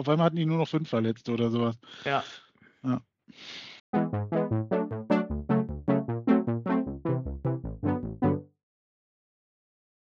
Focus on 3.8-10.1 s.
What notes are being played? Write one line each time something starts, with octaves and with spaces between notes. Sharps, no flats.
E3 G#3 B3
G#2
E3 G#3 B3
A2
F#3 A3 D4
A2
F#3 A3 D4
D2
C#3 F#3 A3
D2
C#3 F#3 A3
A#2
F#3 A3 C4
A#2
F#3 A3 C4
C#2
C3 E3
C#2
C3 E3
A1
G2 D3 F#3 B3
A1
G2 D3 F#3 B3